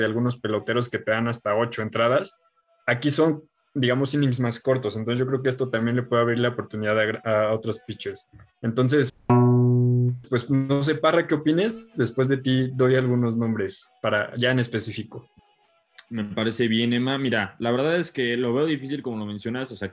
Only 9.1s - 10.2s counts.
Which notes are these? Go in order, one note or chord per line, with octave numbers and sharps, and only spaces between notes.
B2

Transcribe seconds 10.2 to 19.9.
pues no sé, Parra, ¿qué opines? Después de ti doy algunos nombres para ya en específico. Me parece bien, Emma. Mira, la verdad es que lo veo difícil como lo mencionas, o sea